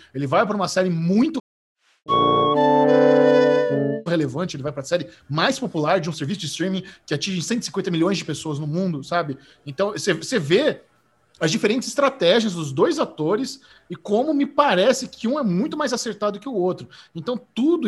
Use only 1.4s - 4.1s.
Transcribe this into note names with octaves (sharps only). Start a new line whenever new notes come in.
A#1 D3 C#6
C4 D5 A5
B4
C#3 A3